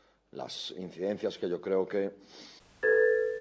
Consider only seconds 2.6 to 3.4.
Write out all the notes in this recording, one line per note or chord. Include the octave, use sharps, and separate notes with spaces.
A4 B4 G#6 A6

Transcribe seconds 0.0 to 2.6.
las incidencias que yo creo que